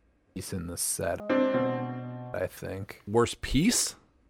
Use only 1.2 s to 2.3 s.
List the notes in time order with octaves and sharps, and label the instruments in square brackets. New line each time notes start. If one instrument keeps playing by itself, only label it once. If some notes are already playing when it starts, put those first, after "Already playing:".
Already playing: [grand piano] G#3
C4 D4
B2 C4